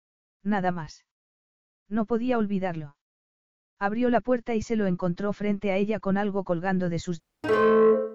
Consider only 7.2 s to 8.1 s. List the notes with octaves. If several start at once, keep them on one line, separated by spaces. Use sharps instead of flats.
A3 C4 D#4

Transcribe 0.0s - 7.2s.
Nada más. No podía olvidarlo. Abrió la puerta y se lo encontró frente a ella con algo colgando de sus